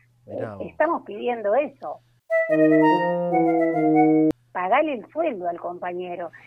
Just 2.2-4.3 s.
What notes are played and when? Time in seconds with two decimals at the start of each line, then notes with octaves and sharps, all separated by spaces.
2.30 E5
2.50 D#3 D#5
2.61 D#5
2.70 E5
2.82 A#5
2.91 F3
3.32 E3 F#5
3.46 F5
3.59 E5
3.73 D#3 F5
3.94 F#5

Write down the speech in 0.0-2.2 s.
Eh, Estamos pidiendo eso,